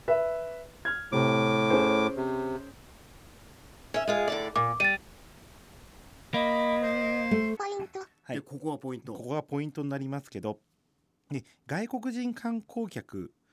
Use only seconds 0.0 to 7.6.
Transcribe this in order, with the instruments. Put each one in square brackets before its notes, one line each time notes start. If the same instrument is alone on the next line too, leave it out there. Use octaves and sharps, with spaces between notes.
[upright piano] B4 E5
F6 G#6
[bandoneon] A2 D6 [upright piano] C3
[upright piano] C#4 G#4 C5
[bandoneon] C3
[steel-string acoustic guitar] C#4 E5
G#3 F4 G#4
A2 D3 D5
[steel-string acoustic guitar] A#2 [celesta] D6
[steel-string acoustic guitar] G3 [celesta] A6 D#7
[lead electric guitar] A#3 [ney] D#5 [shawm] B5
[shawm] C5
[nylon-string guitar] A3